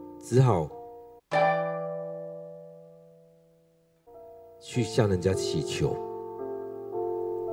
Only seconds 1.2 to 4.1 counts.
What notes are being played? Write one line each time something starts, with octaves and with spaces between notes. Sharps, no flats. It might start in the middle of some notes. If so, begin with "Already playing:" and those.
E3 D5 G5